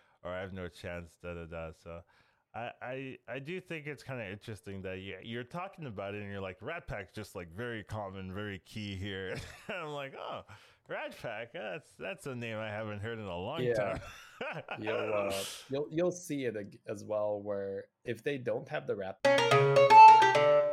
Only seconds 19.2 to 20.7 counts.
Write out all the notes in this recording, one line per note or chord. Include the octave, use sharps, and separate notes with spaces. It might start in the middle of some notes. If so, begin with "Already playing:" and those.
C#4
A#4
C#3
C#5
A4
A#4
G4
D3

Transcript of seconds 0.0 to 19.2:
or I have no chance, da da da. So I, I I do think it's kind of interesting that you, you're talking about it and you're like Rat Pack's just like very common, very key here. I'm like, oh, Rat Pack, that's that's a name I haven't heard in a long yeah. time. you'll uh, you'll you'll see it as well where if they don't have the Rat